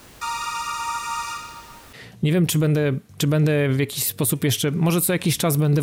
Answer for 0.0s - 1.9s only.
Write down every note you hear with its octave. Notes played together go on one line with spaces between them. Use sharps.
A#5 D6 D#6 F6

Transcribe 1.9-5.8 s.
nie wiem, czy będę, czy będę w jakiś sposób jeszcze, może co jakiś czas będę